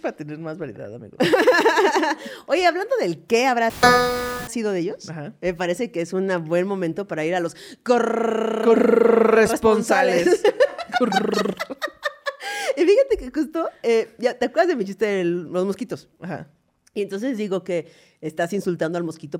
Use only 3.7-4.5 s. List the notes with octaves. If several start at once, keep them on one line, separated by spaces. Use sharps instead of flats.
B3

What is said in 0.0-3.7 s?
para tener más variedad, amigos. Oye, hablando del qué habrá